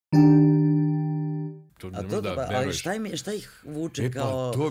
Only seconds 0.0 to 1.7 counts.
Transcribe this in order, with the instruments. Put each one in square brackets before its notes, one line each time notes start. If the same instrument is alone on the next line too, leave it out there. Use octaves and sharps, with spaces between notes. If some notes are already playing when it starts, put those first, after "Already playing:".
[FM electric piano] D#3 D4 G4 G5